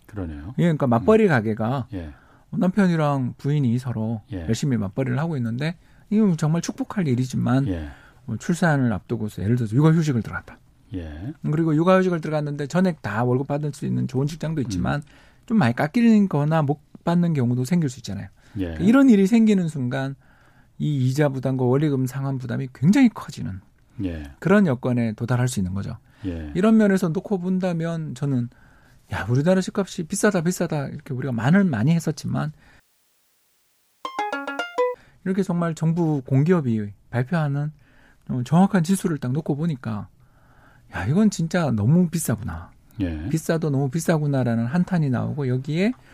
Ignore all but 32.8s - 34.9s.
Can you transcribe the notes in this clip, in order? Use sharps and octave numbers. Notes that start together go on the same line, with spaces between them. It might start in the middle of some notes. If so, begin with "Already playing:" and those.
C6
G#4
C#4
C#4
F5
B4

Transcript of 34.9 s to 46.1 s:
이렇게 정말 정부 공기업이 발표하는 정확한 지수를 딱 놓고 보니까 야 이건 진짜 너무 비싸구나. 예. 비싸도 너무 비싸구나라는 한탄이 나오고 여기에